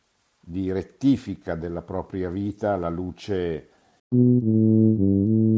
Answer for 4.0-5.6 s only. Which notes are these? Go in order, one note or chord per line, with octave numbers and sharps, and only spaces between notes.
B2
A2
G2
A2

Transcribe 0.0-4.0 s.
di rettifica della propria vita alla luce